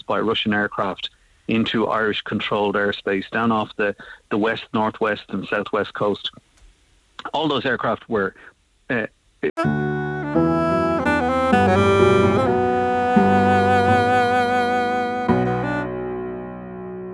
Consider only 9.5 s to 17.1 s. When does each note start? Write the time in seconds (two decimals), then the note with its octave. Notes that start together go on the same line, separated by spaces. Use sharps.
9.58 E4
9.64 D2 D3 F#4
10.24 D4
10.34 E2 E3 E4
10.70 F#2
10.99 C4
11.05 E2 D4
11.21 B3
11.29 C4
11.52 G1 G2 B3
11.67 F#3
11.76 A1 A2 G3
11.99 B1 B2
12.23 A1 A2
12.38 C4
12.46 F#2 B3
13.16 G1 G2
13.88 A1 A2
15.28 B1 B2 B3
15.46 B3
15.63 D4